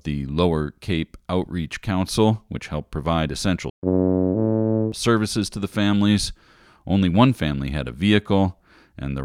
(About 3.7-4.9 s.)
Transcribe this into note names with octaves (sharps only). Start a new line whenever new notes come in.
F#2
A2